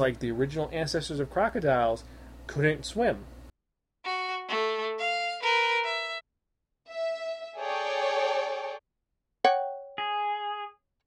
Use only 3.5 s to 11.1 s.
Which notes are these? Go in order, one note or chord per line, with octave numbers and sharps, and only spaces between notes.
F#4
A3
F5
A#4 B4
E5
E5
G#4 A4 C#5 D5 G5
C#5 F#5 G5
G#4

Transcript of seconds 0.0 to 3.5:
like the original ancestors of crocodiles couldn't swim,